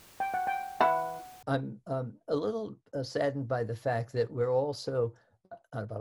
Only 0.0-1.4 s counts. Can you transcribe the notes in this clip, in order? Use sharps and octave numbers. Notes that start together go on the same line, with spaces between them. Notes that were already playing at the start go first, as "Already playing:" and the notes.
G5
F#5
G5
E3 E4 F#5